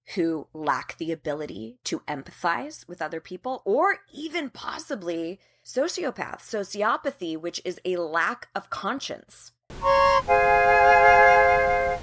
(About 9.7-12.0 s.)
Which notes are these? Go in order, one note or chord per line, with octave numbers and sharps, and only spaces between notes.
C#5 A#5 C6 C#6
G#4 C5 F5 G#5